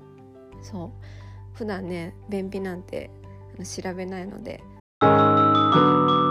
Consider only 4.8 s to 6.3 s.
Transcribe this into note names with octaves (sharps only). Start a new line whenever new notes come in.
G#2 D#3 G#3 C#4 E6
E6
E6
D#6
D3 F#3 B3 D6
D6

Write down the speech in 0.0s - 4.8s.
そう。普段ね便秘なんて調べないので